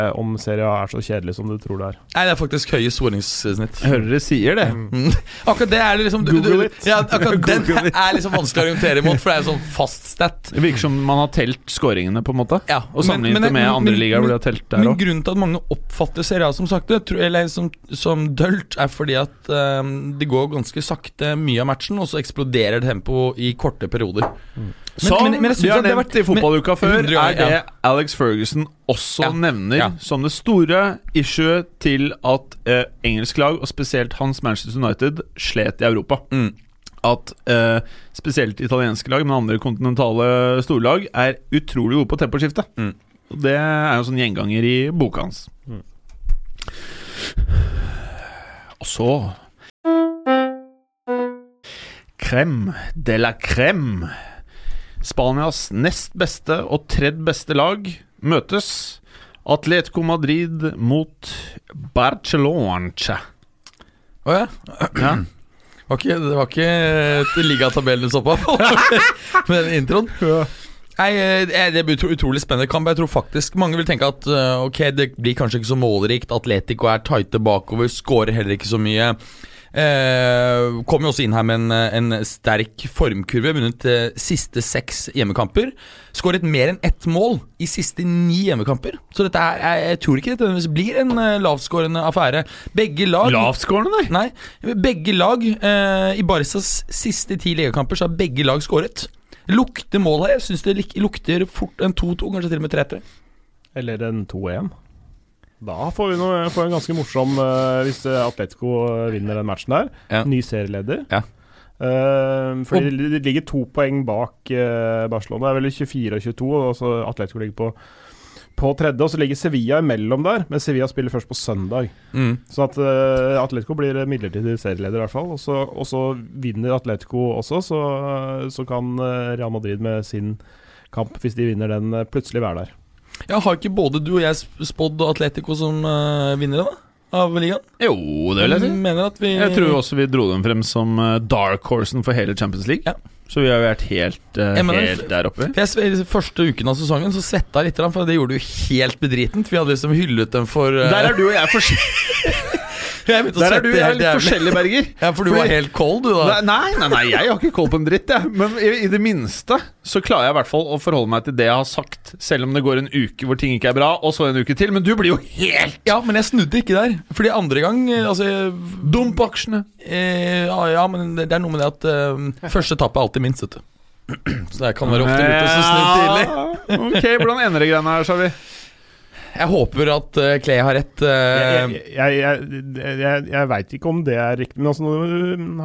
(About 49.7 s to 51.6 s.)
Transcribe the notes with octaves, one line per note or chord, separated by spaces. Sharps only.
E4
C4
B3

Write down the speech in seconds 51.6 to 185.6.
Crème de la crème. Spanias nest beste og tredje beste lag møtes. Atletico Madrid mot Barcelona. Å ja. Ja. Var ikke, det var ikke eh, ligatabellen du så på med den introen? Nei, eh, Det blir utrolig spennende kamp. Jeg tror faktisk Mange vil tenke at eh, ok, det blir kanskje ikke så målrikt. Atletico er tighte bakover, skårer heller ikke så mye. Eh, kom jo også inn her med en, eh, en sterk formkurve. Vunnet eh, siste seks hjemmekamper. Skåret mer enn ett mål i siste ni hjemmekamper. Så dette er, jeg, jeg tror ikke dette blir en eh, lavskårende affære. Begge lag Lavtskårende, nei. Nei, begge lag eh, I Barcas siste ti legekamper Så har begge lag skåret. Lukter mål her. Jeg syns det lukter fort en 2-2, kanskje til og med 3-3. Eller en 2-1. Da får vi noe, får en ganske morsom uh, hvis eh, Atletico eh, vinner den matchen der. Ja. Ny serieleder. Ja. Uh, fordi de, de ligger to poeng bak uh, Barcelona. Det er vel 24 og 22, og så Atletico ligger på, på tredje. Og så ligger Sevilla imellom der, men Sevilla spiller først på søndag. Mm. Så at uh, Atletico blir midlertidig serieleder, i hvert fall. Og så, og så vinner Atletico også, så, så kan Real Madrid med sin kamp hvis de vinner den, plutselig være der. Ja, Har ikke både du og jeg sp- spådd Atletico som uh, vinnere, da? Av ligaen? Jo, det vil jeg si. Mener at vi Jeg tror også vi dro dem frem som eh, dark horsen for hele Champions League. Ja. Så vi har vært helt, uh, mener- helt der oppe. Jeg, I første uken av sesongen så svetta jeg litt, for det gjorde du helt bedritent. Vi hadde liksom hyllet dem for uh... Der er du og jeg forskjellige. Jeg begynte å Der er svette du helt litt jævlig. forskjellige, Berger. Ja, for du var helt cold, du, da. Nei, nei, nei, jeg har ikke koll på en dritt, jeg. Men i, i det minste så klarer jeg i hvert fall å forholde meg til det jeg har sagt, selv om det går en uke hvor ting ikke er bra, og så en uke til. Men du blir jo helt Ja, men jeg snudde ikke der. Fordi andre gang eh, Altså Dump aksjene. eh, ja, ja, men det det er noe med det at eh, første etappe er alltid minst, vet du. Så jeg kan være ofte ute og snu tidlig. Ok, hvordan ender det greiene her, Shawi? Jeg håper at uh, Clay har rett. eh, Jeg, jeg, jeg, jeg, jeg veit ikke om det er riktig, men altså, nå